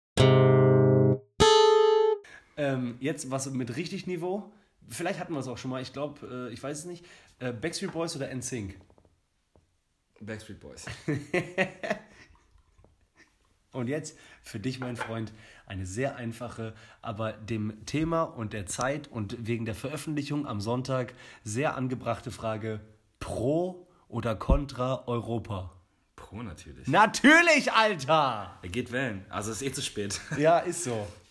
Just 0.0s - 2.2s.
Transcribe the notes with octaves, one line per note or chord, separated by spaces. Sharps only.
G#2 C3
G#4 A4